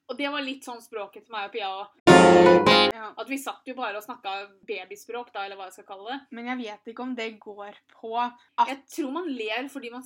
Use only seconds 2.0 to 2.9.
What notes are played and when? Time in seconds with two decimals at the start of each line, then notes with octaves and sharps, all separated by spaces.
2.07 F2 G#2 F#3 F4
2.46 B4
2.66 G#3 C4 F4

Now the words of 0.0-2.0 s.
Og det var litt sånn språket til meg og Pia òg.